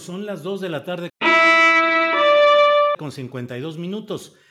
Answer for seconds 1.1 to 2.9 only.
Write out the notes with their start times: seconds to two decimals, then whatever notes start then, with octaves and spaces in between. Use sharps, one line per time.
1.22 E4
2.15 D5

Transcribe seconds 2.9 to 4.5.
con 52 minutos.